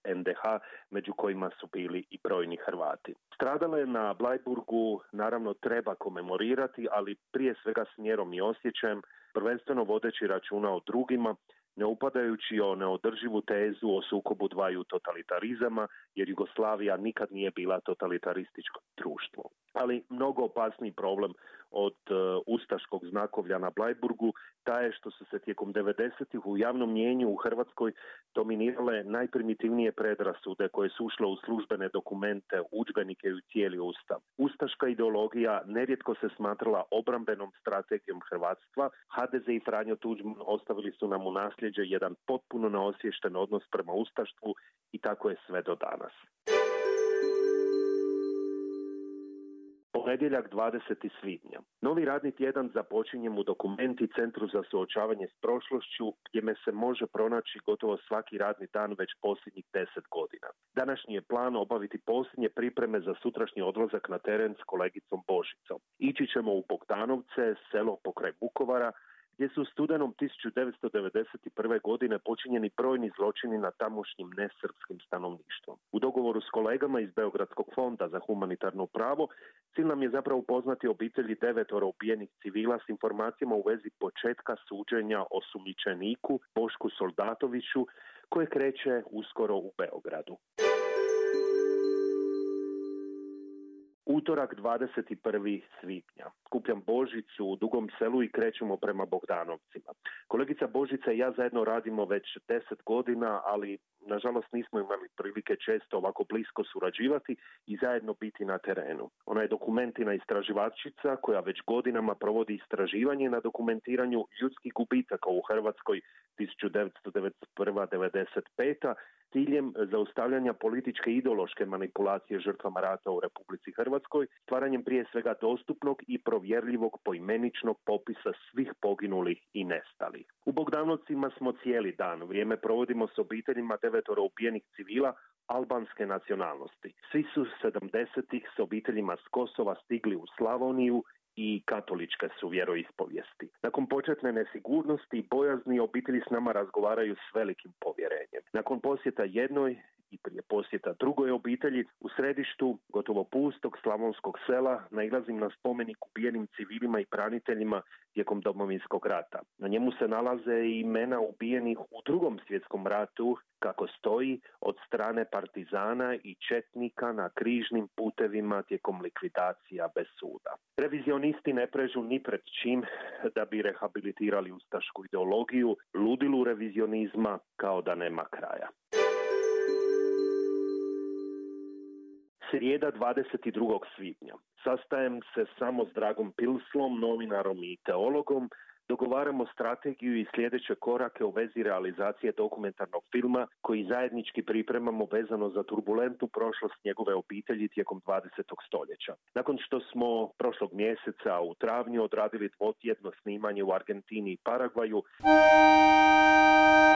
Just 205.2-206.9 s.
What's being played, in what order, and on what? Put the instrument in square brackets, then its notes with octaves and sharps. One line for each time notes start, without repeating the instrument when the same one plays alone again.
[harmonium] D#4 G5